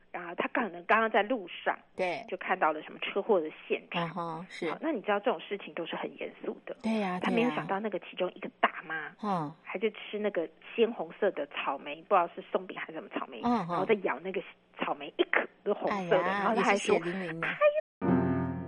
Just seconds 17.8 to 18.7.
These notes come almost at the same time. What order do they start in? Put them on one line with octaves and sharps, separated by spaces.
F#2 F3 C3